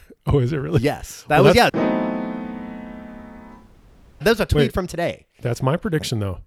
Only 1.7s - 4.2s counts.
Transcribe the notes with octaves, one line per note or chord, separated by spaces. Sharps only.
E3 F#3 A3 B3 C4 D#4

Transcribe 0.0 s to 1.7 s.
Oh, is it really? Yes, that Well, was yeah.